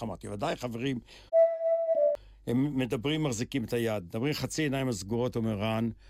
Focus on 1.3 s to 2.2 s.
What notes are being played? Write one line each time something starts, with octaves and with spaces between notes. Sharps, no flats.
E5
E5
E5
D5